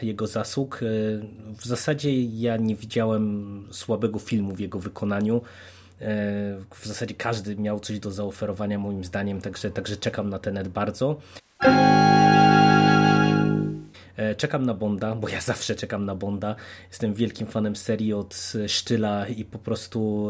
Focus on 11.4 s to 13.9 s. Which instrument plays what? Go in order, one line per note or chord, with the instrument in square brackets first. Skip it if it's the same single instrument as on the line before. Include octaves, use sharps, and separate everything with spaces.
[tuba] G#1 [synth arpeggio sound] C4 C5 G#6 [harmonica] F#4 G#5 F6 [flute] G5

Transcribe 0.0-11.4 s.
jego zasług. W zasadzie ja nie widziałem słabego filmu w jego wykonaniu. W zasadzie każdy miał coś do zaoferowania moim zdaniem, także, także czekam na Tenet bardzo.